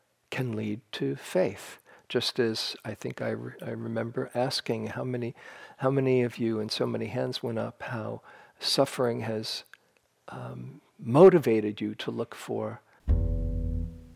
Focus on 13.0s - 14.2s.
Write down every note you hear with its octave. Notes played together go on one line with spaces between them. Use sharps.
F#1 E2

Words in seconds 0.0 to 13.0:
can lead to faith. Just as I think I, re- I remember asking how many, how many of you, and so many hands went up, how suffering has um, motivated you to look for,